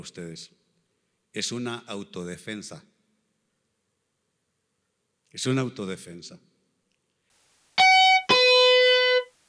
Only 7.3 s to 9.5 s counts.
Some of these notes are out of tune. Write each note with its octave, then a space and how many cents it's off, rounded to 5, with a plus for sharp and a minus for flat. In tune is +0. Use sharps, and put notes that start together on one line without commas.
F#5 +35
B4 +30